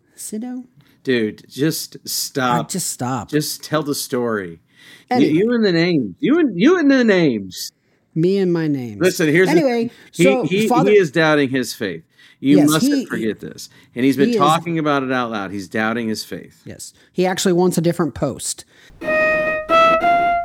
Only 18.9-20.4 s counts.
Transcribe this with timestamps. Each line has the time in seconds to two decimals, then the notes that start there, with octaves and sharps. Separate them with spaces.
19.04 D#5
19.71 E5
20.03 F5